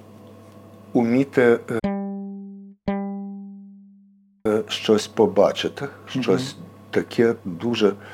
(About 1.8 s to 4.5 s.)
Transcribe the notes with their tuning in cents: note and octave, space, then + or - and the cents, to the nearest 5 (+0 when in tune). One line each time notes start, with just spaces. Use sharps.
G3 +15
G3 +20